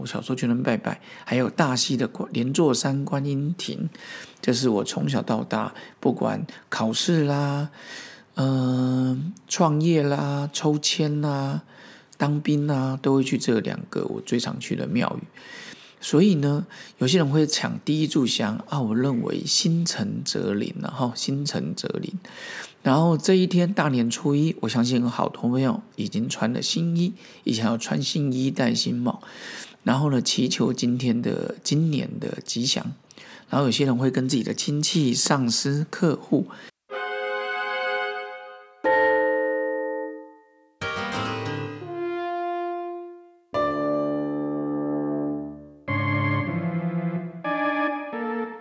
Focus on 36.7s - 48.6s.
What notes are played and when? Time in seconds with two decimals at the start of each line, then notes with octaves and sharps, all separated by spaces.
36.91 G#4 C5 F#5
38.84 D#4 A4 C5 A5 A#6
40.81 G4 A#4 C#5 D#5
40.96 G3 A#3 B3
41.12 A2 C4 D#4 C5
41.25 B4
41.45 D3
41.83 F4
43.54 D2 D5
45.88 G#2 C#3 D4 C#5 C6
46.47 E3 F3
47.44 D4 D#4 D5 G#5
48.13 A#3 A4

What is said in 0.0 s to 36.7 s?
我小时候就能拜拜，还有大溪的连座山观音亭，这是我从小到大不管考试啦、嗯创业啦、抽签啦、当兵啦，都会去这两个我最常去的庙宇。所以呢，有些人会抢第一炷香啊。我认为心诚则灵然后，心诚则灵。然后这一天大年初一，我相信好多朋友已经穿了新衣，以前要穿新衣戴新帽，然后呢祈求今天的今年的吉祥。然后有些人会跟自己的亲戚、上司、客户